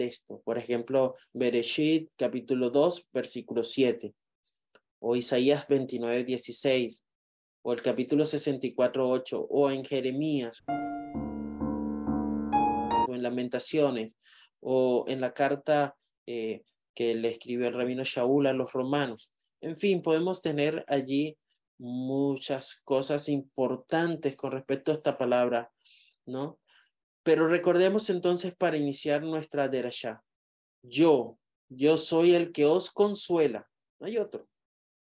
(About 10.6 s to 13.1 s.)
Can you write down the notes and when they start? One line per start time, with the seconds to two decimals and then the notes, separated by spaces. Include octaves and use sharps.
10.68 D3 F5
11.14 D2
11.60 D2
12.07 D2
12.53 D3 G#5
12.91 A#5